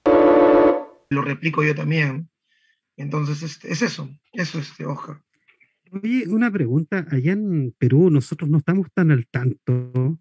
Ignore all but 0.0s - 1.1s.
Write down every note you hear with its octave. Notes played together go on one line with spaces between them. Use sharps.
D4 D#4 F4 A4 B4 C#5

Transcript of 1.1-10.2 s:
lo replico yo también. Entonces, es eso, eso es, este, Oscar. Oye, una pregunta. Allá en Perú, nosotros no estamos tan al tanto